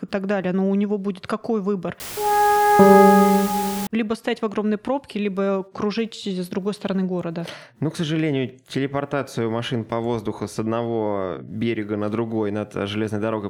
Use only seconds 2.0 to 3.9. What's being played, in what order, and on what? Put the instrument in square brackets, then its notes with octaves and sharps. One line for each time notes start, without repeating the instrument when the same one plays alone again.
[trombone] G#4
[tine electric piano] G3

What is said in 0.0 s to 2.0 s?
и так далее, но у него будет какой выбор?